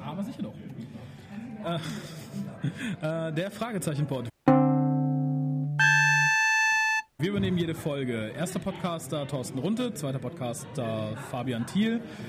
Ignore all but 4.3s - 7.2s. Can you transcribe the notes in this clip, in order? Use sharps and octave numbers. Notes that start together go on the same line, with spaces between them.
D3 C4
A5 G6 G#6